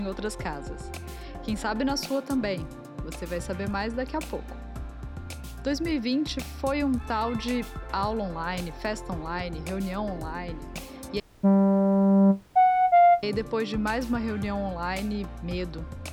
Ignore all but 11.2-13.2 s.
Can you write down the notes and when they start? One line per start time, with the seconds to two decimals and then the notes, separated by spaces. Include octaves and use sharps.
11.43 G3
12.55 F#5
12.92 F5